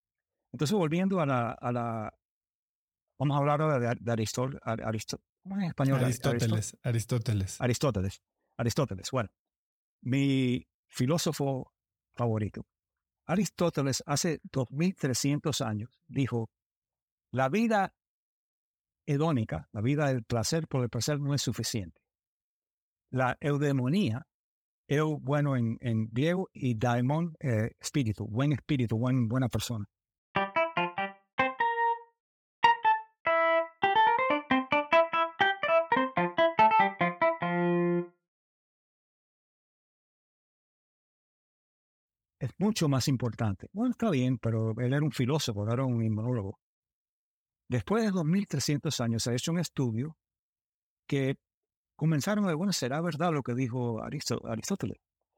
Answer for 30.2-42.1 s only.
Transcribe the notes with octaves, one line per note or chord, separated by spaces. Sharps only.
G3 G4
E4
F3 F4
G3 G4
C4 C5
A#4 A#5
A#4 A#5
A4 A5
E4 E5
G4
A4
A#4
C5
D4 D5
C4 C5
D4 D5
E4 E5
E4 E5
G4 G5
D5
E4 E5
A#4
C4 C5
F3 F4
E4
A3 A4
A4
G3 G4
F3 F4
E4
F3 F4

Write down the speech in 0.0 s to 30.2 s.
Entonces, volviendo a la... A la vamos a hablar ahora de, Aristóteles. ¿Cómo es en español? Aristóteles. Aristóteles. Aristóteles. Aristóteles. Bueno, mi filósofo favorito. Aristóteles hace 2300 años dijo La vida hedónica, la vida del placer por el placer no es suficiente. La eudemonía, eu bueno en, griego y daimon, eh, espíritu, buen espíritu, buena persona,